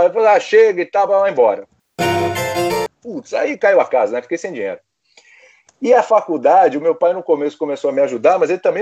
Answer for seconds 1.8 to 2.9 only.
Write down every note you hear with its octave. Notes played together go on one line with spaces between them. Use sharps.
E2 G2 F4 F#4 G5 A#5
C5 E5 A5 C6
F4 C5 F5
A4 A#4 D5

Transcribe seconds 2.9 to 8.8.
Putz, aí caiu a casa, né? Fiquei sem dinheiro. E a faculdade, o meu pai no começo começou a me ajudar, mas ele também